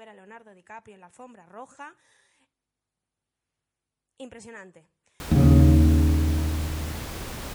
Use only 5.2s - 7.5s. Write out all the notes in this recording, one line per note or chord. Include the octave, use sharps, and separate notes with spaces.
D#2 C#3